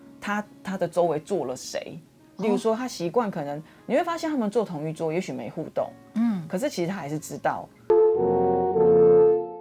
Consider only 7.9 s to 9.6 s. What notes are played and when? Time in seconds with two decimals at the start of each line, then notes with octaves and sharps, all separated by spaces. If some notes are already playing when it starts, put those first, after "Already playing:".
Already playing: F4 A4
8.16 F2 C3 F#3 A#3 F#4 A#4
8.74 F2 C#3 F3 A#3 F4 A4